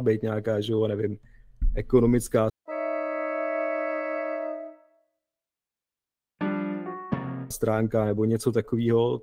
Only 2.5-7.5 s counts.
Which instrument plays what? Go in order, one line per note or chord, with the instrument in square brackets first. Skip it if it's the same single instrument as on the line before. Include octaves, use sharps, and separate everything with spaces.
[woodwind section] D#4 C#5 E5
[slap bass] F3 [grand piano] G3 D4
[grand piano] F#4
[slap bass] C3 F3 A#3